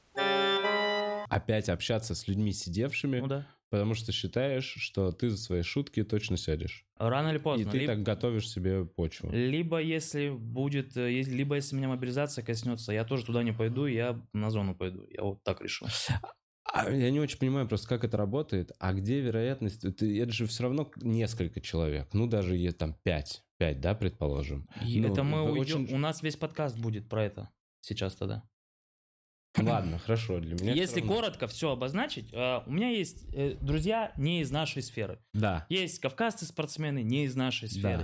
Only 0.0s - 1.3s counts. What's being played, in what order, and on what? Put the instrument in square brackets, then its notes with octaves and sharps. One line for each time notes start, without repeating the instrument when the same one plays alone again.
[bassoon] C#3 [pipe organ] G3 G4 A6
[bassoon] G#3 [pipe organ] B5